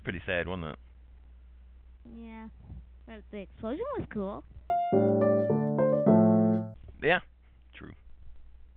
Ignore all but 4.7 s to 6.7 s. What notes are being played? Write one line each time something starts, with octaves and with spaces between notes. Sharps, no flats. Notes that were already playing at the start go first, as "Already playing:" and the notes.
Already playing: F5
A2 G3 D4
D5
D3 A3 D4
C5
D5
A2 F3 A3 E5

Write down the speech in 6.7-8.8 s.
Yeah, true.